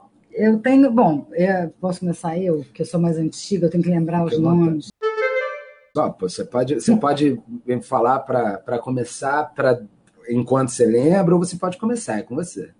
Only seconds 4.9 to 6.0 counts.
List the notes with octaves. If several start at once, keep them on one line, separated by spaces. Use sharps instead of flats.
A4
A4
C5
C5
D5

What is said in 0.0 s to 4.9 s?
eu tenho, bom, eu posso começar eu, que eu sou mais antiga, eu tenho que lembrar os nomes.